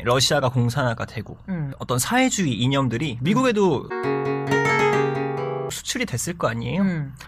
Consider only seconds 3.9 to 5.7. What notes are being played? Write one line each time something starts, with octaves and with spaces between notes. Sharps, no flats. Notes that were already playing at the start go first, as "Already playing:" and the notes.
Already playing: A#3 F#4
C#3
C#3
C#3 A#4
A#3 A4
G#4
C#3 G4
C#3
E3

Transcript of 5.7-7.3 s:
수출이 됐을 거 아니에요. 음,